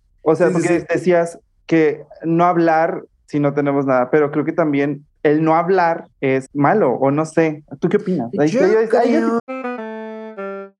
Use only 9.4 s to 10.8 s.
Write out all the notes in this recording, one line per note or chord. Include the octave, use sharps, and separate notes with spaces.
C4
B3
A3
G3